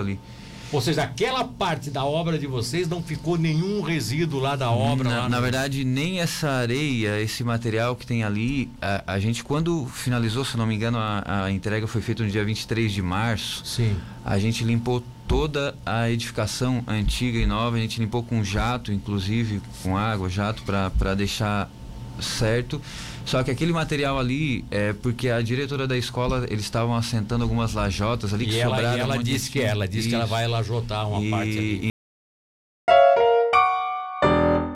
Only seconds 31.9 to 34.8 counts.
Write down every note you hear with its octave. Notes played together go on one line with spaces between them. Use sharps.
C#5 E5 F5
A#4 F5
F#5 C#6 D6 D7
E1 D4 D5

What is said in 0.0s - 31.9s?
ali. Ou seja, aquela parte da obra de vocês não ficou nenhum resíduo lá da obra? Na, lá no... na verdade, nem essa areia, esse material que tem ali, a, a gente quando finalizou, se não me engano, a, a, entrega foi feita no dia 23 de março. Sim. A gente limpou toda a edificação antiga e nova, a gente limpou com jato, inclusive com água, jato para deixar certo. Só que aquele material ali é porque a diretora da escola eles estavam assentando algumas lajotas ali e que ela, sobraram. E ela disse que ela disse que ela vai lajotar uma e, parte ali.